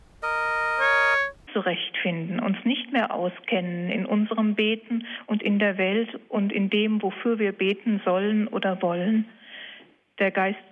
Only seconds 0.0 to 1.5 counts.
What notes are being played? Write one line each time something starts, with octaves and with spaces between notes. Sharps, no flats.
A#4 D#5
C#5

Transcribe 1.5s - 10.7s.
zurechtfinden, uns nicht mehr auskennen in unserem Beten und in der Welt und in dem, wofür wir beten sollen oder wollen, der Geist